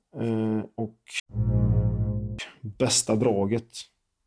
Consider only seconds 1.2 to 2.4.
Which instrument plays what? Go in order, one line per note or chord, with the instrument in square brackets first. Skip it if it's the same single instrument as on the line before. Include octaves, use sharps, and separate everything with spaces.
[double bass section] A#1 G#2